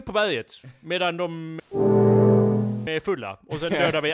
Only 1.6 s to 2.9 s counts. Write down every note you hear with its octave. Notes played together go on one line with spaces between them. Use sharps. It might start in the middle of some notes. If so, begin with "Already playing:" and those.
E2 A#2 D3 G#3 B3 G4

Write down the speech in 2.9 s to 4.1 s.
är fulla och sen dödar vi